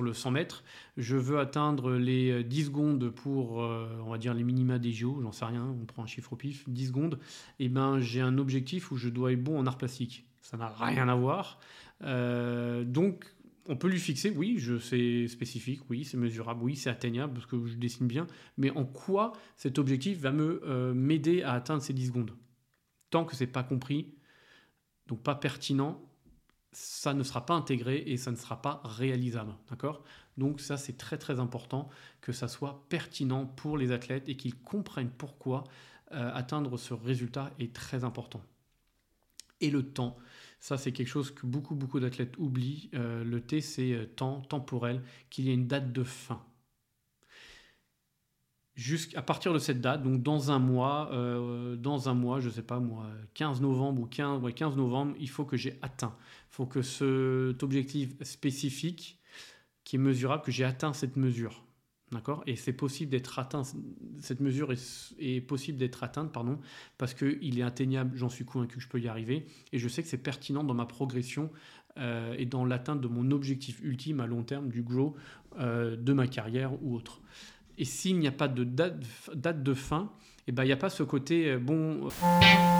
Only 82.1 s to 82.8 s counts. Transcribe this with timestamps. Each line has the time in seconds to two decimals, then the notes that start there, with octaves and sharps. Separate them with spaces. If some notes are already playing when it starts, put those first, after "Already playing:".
82.21 F3
82.42 G3